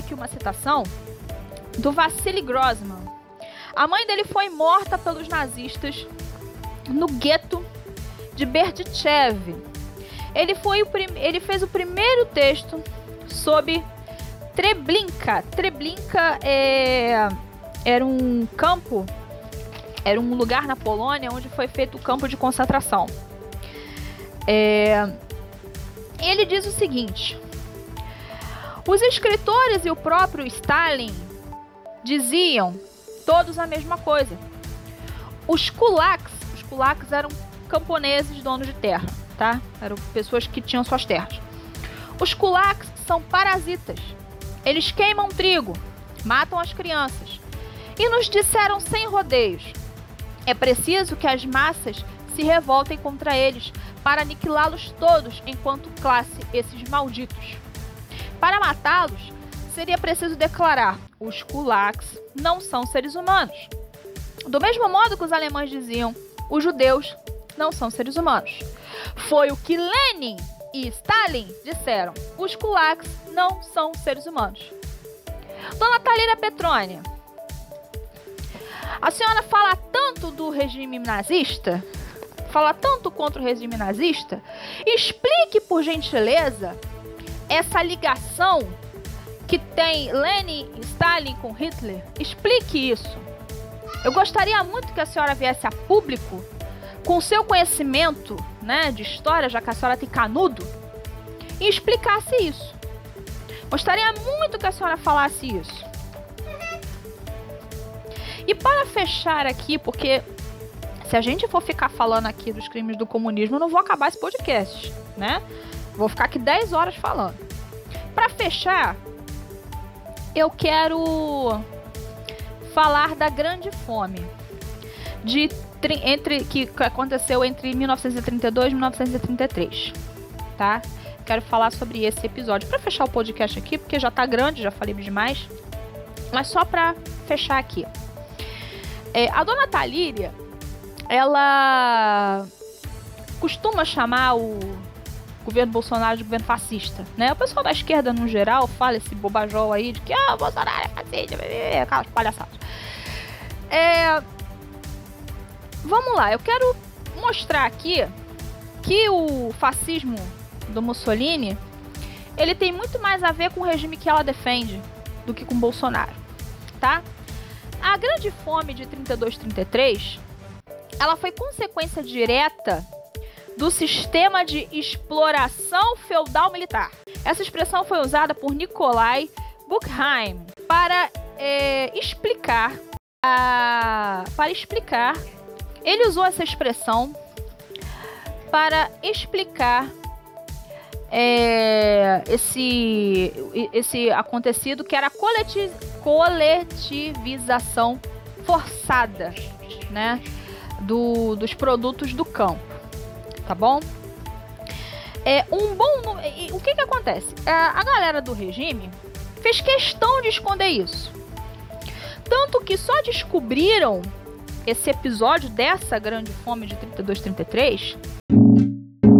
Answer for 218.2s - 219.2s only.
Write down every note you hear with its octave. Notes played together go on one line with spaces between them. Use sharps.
A#2 G#3 C#4
A#2 G#3 C#4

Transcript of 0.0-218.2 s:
aqui uma citação do Vassili Grossman. A mãe dele foi morta pelos nazistas no gueto de Berdichev. Ele, foi o ele fez o primeiro texto sobre Treblinka. Treblinka é, era um campo era um lugar na Polônia onde foi feito o campo de concentração. É, ele diz o seguinte: os escritores e o próprio Stalin diziam todos a mesma coisa. Os kulaks, os kulaks eram camponeses donos de terra, tá? Eram pessoas que tinham suas terras. Os kulaks são parasitas. Eles queimam trigo, matam as crianças. E nos disseram sem rodeios: é preciso que as massas se revoltem contra eles para aniquilá-los todos enquanto classe, esses malditos. Para matá-los, seria preciso declarar: os kulaks não são seres humanos. Do mesmo modo que os alemães diziam: os judeus não são seres humanos. Foi o que Lenin e Stalin disseram: os kulaks não são seres humanos. Dona Talira Petrônia, a senhora fala tanto do regime nazista, fala tanto contra o regime nazista, explique por gentileza essa ligação que tem Lenin Stalin com Hitler. Explique isso. Eu gostaria muito que a senhora viesse a público com seu conhecimento, né, de história, já que a senhora tem canudo, e explicasse isso. Gostaria muito que a senhora falasse isso. E para fechar aqui, porque se a gente for ficar falando aqui dos crimes do comunismo, eu não vou acabar esse podcast, né? Vou ficar aqui 10 horas falando. Para fechar, eu quero falar da Grande Fome de entre que aconteceu entre 1932 e 1933, tá? Quero falar sobre esse episódio para fechar o podcast aqui, porque já tá grande, já falei demais. Mas só para fechar aqui. É, a dona Talíria, ela costuma chamar o governo Bolsonaro de governo fascista, né? O pessoal da esquerda, no geral, fala esse bobajol aí de que ah, o Bolsonaro é fascista, aquelas palhaçadas. É... Vamos lá, eu quero mostrar aqui que o fascismo do Mussolini ele tem muito mais a ver com o regime que ela defende do que com Bolsonaro, tá? A grande fome de 32-33 ela foi consequência direta do sistema de exploração feudal militar. Essa expressão foi usada por Nikolai Buchheim para é, explicar a, para explicar. Ele usou essa expressão para explicar é, esse, esse acontecido que era coleti coletivização forçada, né, do, dos produtos do campo tá bom? É um bom. O que que acontece? É, a galera do regime fez questão de esconder isso. Tanto que só descobriram esse episódio dessa grande fome de 32, 33.